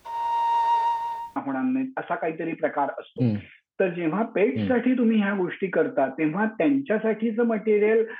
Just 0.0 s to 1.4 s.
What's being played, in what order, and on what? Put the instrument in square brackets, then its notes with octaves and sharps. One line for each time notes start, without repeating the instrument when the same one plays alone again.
[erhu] A#5